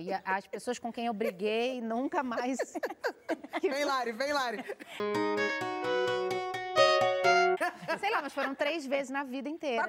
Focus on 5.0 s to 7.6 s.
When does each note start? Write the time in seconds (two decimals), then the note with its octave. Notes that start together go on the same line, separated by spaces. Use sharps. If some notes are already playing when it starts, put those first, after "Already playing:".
Already playing: G#3
5.15 D#4
5.37 D#4 C#5
5.61 F#4
5.84 F#3 B4
6.08 F#4
6.31 F#4
6.54 F#4
6.77 C#5 D#5
7.01 F#4
7.24 F#3 F5